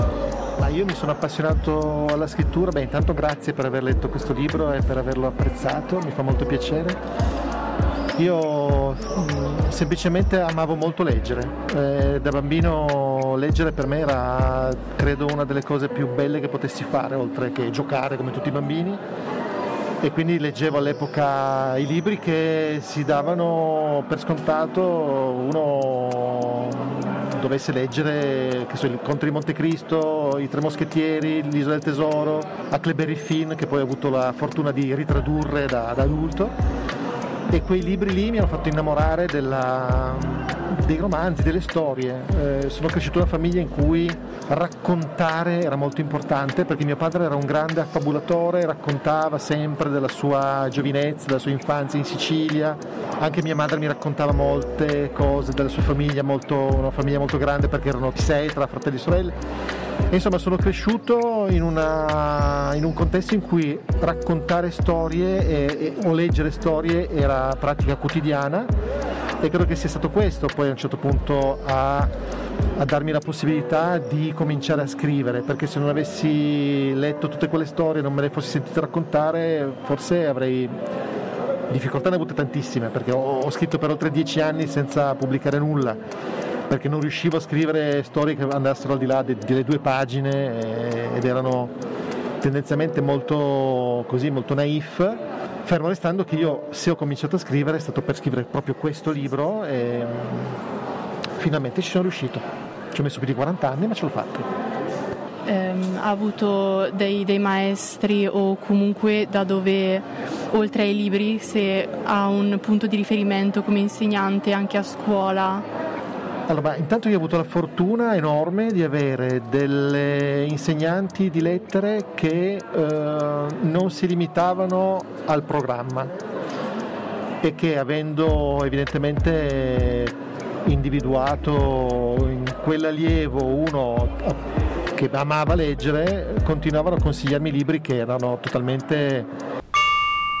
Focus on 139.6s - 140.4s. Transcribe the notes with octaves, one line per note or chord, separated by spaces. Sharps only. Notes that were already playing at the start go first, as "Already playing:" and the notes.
D6 C#7 F7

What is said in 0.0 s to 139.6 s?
Ma io mi sono appassionato alla scrittura, beh intanto grazie per aver letto questo libro e per averlo apprezzato, mi fa molto piacere. Io mm, semplicemente amavo molto leggere, eh, da bambino leggere per me era credo una delle cose più belle che potessi fare, oltre che giocare come tutti i bambini e quindi leggevo all'epoca i libri che si davano per scontato uno dovesse leggere so, il Conte di Montecristo, i Tre Moschettieri, l'Isola del Tesoro, Huckleberry Finn che poi ho avuto la fortuna di ritradurre da, da adulto. E quei libri lì mi hanno fatto innamorare della, dei romanzi, delle storie. Eh, sono cresciuto in una famiglia in cui raccontare era molto importante perché mio padre era un grande affabulatore, raccontava sempre della sua giovinezza, della sua infanzia in Sicilia, anche mia madre mi raccontava molte cose della sua famiglia, molto, una famiglia molto grande perché erano sei tra fratelli e sorelle. Insomma sono cresciuto in, una, in, un contesto in cui raccontare storie e, e, o leggere storie era pratica quotidiana e credo che sia stato questo poi a un certo punto a, a, darmi la possibilità di cominciare a scrivere, perché se non avessi letto tutte quelle storie, non me le fossi sentito raccontare, forse avrei difficoltà ne avute tantissime, perché ho, ho scritto per oltre dieci anni senza pubblicare nulla, perché non riuscivo a scrivere storie che andassero al di là de, delle due pagine eh, ed erano tendenzialmente molto, così, molto naif fermo restando che io se ho cominciato a scrivere è stato per scrivere proprio questo libro e mm, finalmente ci sono riuscito. Ci ho messo più di 40 anni ma ce l'ho fatta. Um, ha avuto dei, dei, maestri o comunque da dove, oltre ai libri, se ha un punto di riferimento come insegnante anche a scuola? Allora, intanto io ho avuto la fortuna enorme di avere delle insegnanti di lettere che eh, non si limitavano al programma e che avendo evidentemente individuato in quell'allievo uno che amava leggere, continuavano a consigliarmi libri che erano totalmente